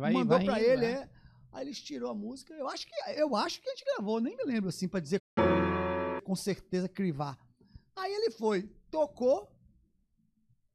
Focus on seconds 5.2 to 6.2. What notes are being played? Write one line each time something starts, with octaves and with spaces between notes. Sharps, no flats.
F2 E3 F#3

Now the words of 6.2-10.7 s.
com certeza crivar. Aí ele foi, tocou.